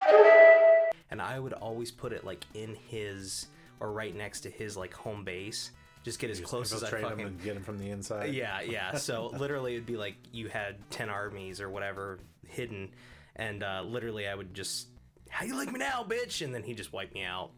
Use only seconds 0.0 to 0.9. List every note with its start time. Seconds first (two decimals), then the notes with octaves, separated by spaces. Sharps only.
0.01 G5
0.07 D#5
0.12 G#4
0.17 A4
0.23 E5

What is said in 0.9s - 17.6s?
and I would always put it like in his or right next to his like home base. Just get as Just close as I fucking them and get him from the inside. yeah, yeah. So literally, it'd be like you had ten armies or whatever hidden, and uh, literally, I would just, "How you like me now, bitch?" And then he just wiped me out.